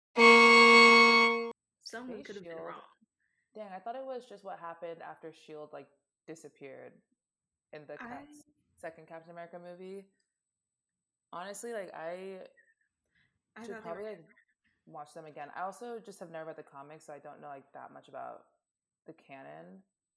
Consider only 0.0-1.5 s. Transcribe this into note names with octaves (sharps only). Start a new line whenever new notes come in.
A#3 C#6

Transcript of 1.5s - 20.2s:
Someone could have been wrong. Dang, I thought it was just what happened after Shield like disappeared in the I... second Captain America movie. Honestly, like I, I should probably like watch them again. I also just have never read the comics, so I don't know like that much about the canon.